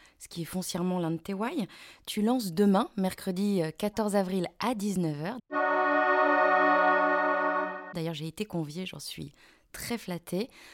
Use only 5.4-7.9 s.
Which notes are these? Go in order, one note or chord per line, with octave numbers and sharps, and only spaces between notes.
F#3 D4 F#4 D#5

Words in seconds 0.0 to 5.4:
ce qui est foncièrement l'un de tes why. Tu lances demain, mercredi 14 euh, avril à 19h.